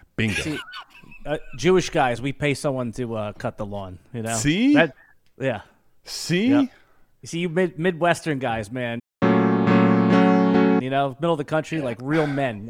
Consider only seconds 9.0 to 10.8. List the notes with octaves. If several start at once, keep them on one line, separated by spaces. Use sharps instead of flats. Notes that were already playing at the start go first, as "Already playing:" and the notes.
A#2 F#3 A3 C#4
A#2 F#3 A3 C#4
F#3 A3 C#4 F#4
F#3 A3 C#4 F#4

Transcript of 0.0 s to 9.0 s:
Bingo. See, uh, Jewish guys, we pay someone to uh, cut the lawn. You know. See? That, yeah. See, Yeah. You see, you mid- Midwestern guys, man.